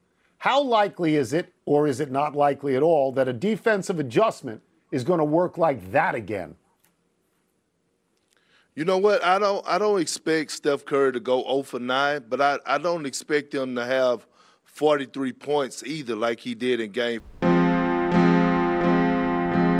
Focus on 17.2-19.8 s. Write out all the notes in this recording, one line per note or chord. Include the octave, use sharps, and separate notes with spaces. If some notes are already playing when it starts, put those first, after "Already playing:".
F3 G#3 C4
F3 G#3 C4
F3 G#3 C4
F3 G#3 C4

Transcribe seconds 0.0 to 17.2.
How likely is it, or is it not likely at all, that a defensive adjustment is going to work like that again? You know what? I don't I don't expect Steph Curry to go 0 for 9, but I, I don't expect him to have 43 points either, like he did in game